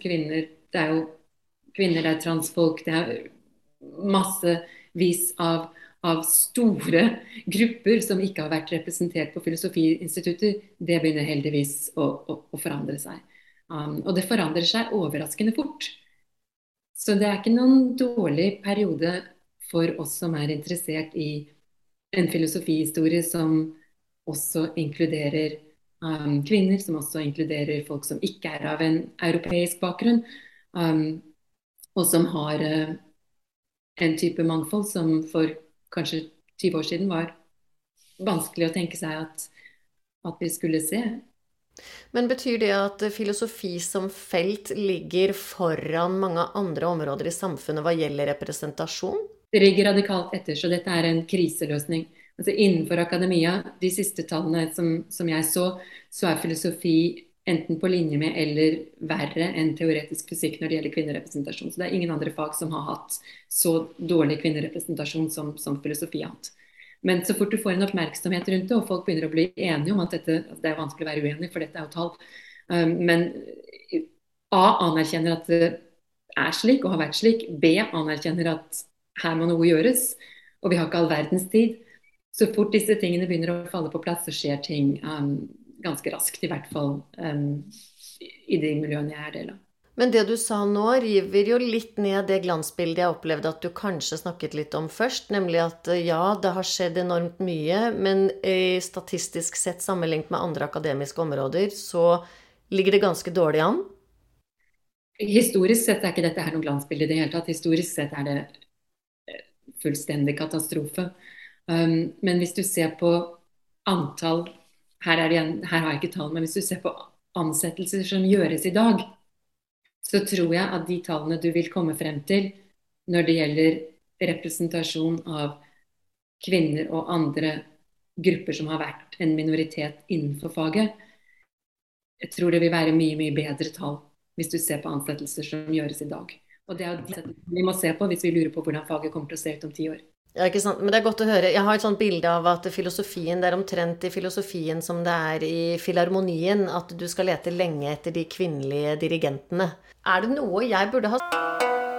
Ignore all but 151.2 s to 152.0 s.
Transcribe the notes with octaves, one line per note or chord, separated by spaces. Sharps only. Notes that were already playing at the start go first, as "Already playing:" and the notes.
Already playing: F4
E3
B3